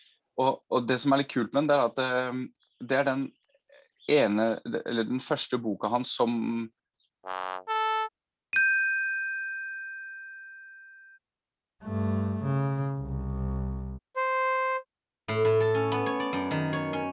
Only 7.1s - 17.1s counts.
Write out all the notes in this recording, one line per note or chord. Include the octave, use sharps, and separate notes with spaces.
F#2
A4
G6 D#7
G2 A3
C#3
C2
C5
A2
A2
A4
C#4
B3
C#5
D5
F#2
D#3
C#5
C#4